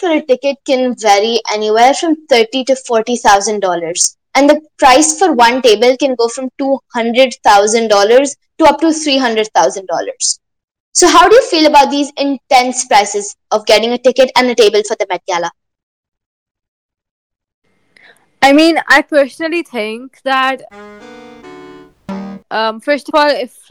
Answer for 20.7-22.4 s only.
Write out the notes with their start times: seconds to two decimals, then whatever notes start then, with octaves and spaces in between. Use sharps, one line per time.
20.71 G#3
21.00 D3 A#3 B3
21.42 F#2 D3 F#4
22.09 D#2 G3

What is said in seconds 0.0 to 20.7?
for a ticket can vary anywhere from thirty to forty thousand dollars, and the price for one table can go from two hundred thousand dollars to up to three hundred thousand dollars. So, how do you feel about these intense prices of getting a ticket and a table for the Met Gala? I mean, I personally think that